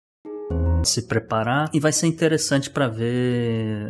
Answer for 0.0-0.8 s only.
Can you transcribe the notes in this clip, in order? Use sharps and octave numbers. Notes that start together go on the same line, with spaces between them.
D#4 G#4
E2 C4 C5
A#5